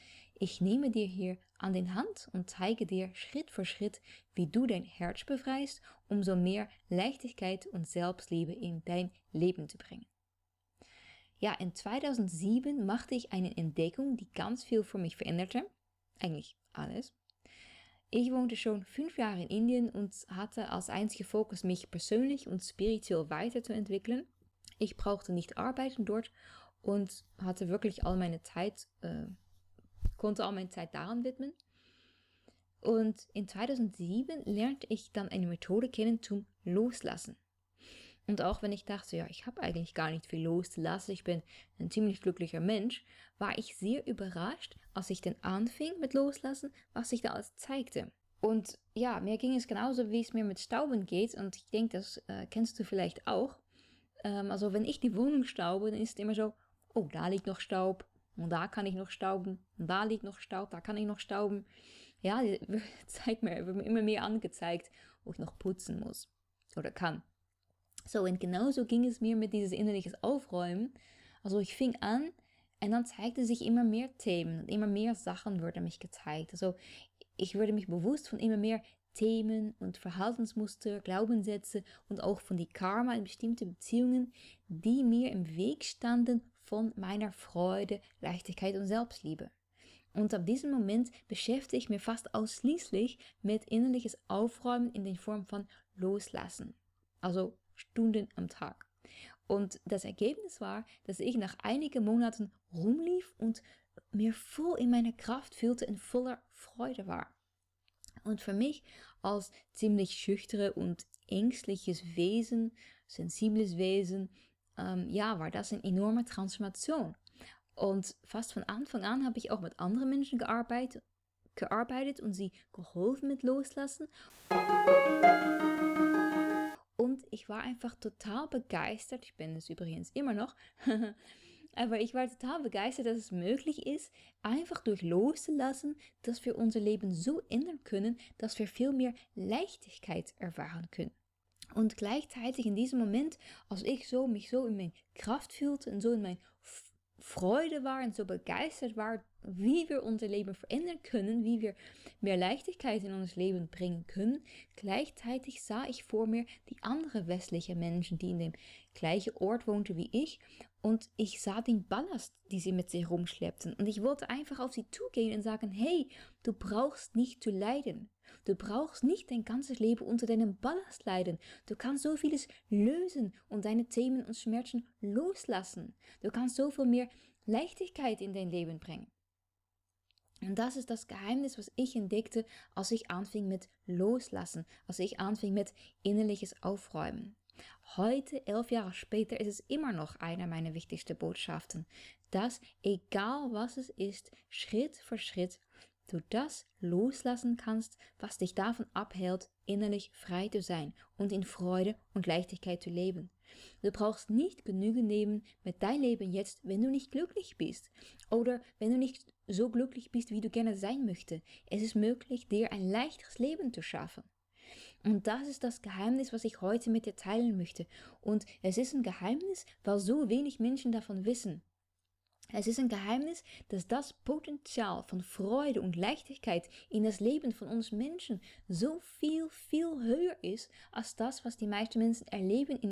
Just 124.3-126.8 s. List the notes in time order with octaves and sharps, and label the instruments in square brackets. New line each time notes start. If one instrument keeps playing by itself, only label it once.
[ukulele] G#4 G#5
G#4
G#4 C#5
D#4
G#4 F5
D#4
D#4
D#4
D#4
G#4
D#4
G#4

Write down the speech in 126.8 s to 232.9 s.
und ich war einfach total begeistert. Ich bin es übrigens immer noch. Aber ich war total begeistert, dass es möglich ist, einfach durch loszulassen, dass wir unser Leben so ändern können, dass wir viel mehr Leichtigkeit erfahren können. Und gleichzeitig in diesem Moment, als ich so mich so in mein Kraft fühlte und so in mein Freude war und so begeistert war, wie wir unser Leben verändern können, wie wir mehr Leichtigkeit in unser Leben bringen können. Gleichzeitig sah ich vor mir die anderen westlichen Menschen, die in dem gleichen Ort wohnten wie ich und ich sah den Ballast, die sie mit sich rumschleppten und ich wollte einfach auf sie zugehen und sagen, hey, du brauchst nicht zu leiden. Du brauchst nicht dein ganzes Leben unter deinem Ballast leiden. Du kannst so vieles lösen und deine Themen und Schmerzen loslassen. Du kannst so viel mehr Leichtigkeit in dein Leben bringen. Und das ist das Geheimnis, was ich entdeckte, als ich anfing mit Loslassen, als ich anfing mit innerliches Aufräumen. Heute, elf Jahre später, ist es immer noch einer meiner wichtigsten Botschaften, dass egal was es ist, Schritt für Schritt du das loslassen kannst, was dich davon abhält, innerlich frei zu sein und in Freude und Leichtigkeit zu leben. Du brauchst nicht genügend nehmen mit dein Leben jetzt, wenn du nicht glücklich bist oder wenn du nicht so glücklich bist, wie du gerne sein möchtest. Es ist möglich, dir ein leichteres Leben zu schaffen. Und das ist das Geheimnis, was ich heute mit dir teilen möchte. Und es ist ein Geheimnis, weil so wenig Menschen davon wissen. Es ist ein Geheimnis, dass das Potenzial von Freude und Leichtigkeit in das Leben von uns Menschen so viel, viel höher ist als das, was die meisten Menschen erleben in